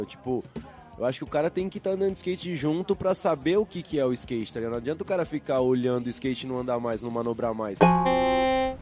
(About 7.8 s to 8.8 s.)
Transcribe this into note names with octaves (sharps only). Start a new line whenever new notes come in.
F3 F#4 G#5
C4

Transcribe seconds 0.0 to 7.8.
Tipo, eu acho que o cara tem que estar andando de skate junto pra saber o que, que é o skate, tá ligado? Não adianta o cara ficar olhando o skate e não andar mais, não manobrar mais.